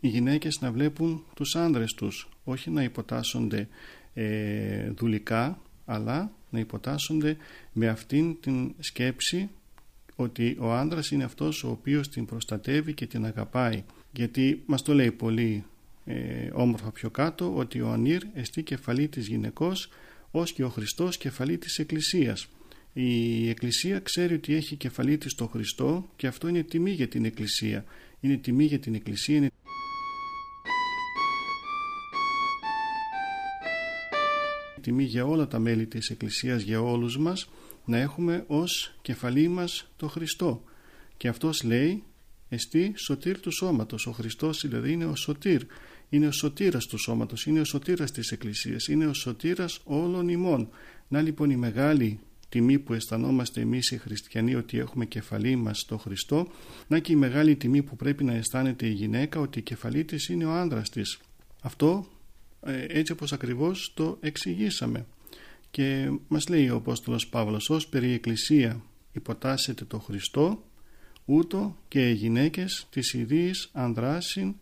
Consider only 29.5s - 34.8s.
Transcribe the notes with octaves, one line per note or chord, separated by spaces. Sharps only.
C#6
B5
C#6
D6
C#6
A5
G5
E5
D5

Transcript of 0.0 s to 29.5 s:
οι γυναίκες να βλέπουν τους άνδρες τους όχι να υποτάσσονται ε, δουλικά αλλά να υποτάσσονται με αυτήν την σκέψη ότι ο άντρας είναι αυτός ο οποίος την προστατεύει και την αγαπάει. Γιατί μας το λέει πολύ ε, όμορφα πιο κάτω ότι ο Ανήρ εστί κεφαλή της γυναικός ως και ο Χριστός κεφαλή της Εκκλησίας. Η Εκκλησία ξέρει ότι έχει κεφαλή της το Χριστό και αυτό είναι τιμή για την Εκκλησία. Είναι τιμή για την Εκκλησία είναι